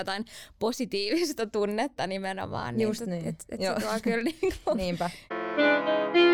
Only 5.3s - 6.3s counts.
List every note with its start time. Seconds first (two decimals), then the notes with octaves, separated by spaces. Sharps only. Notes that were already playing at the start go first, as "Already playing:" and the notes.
Already playing: A2 F3 A3
5.56 C#3 E3 G#3 D4
5.86 D#4
6.14 C#3 E3 G#3 F4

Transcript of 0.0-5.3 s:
jotain positiivista tunnetta nimenomaan. Just niinku, niin. Et, et se tuo kyllä niinku Niinpä.